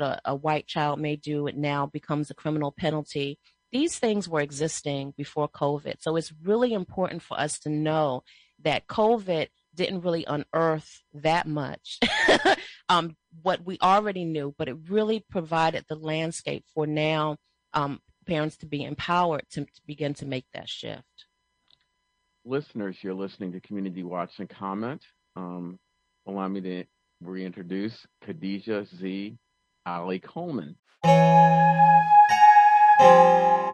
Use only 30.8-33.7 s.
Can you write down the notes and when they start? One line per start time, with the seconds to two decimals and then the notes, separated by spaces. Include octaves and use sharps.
31.04 E3 C#5 G#5
32.29 F#5 A#5
32.99 F3 G3 C4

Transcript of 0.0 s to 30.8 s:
a, a white child may do, it now becomes a criminal penalty. These things were existing before COVID. So it's really important for us to know that COVID didn't really unearth that much. um, what we already knew, but it really provided the landscape for now um, parents to be empowered to, to begin to make that shift. Listeners, you're listening to Community Watch and Comment. Um, allow me to reintroduce Khadijah Z. Ali Coleman.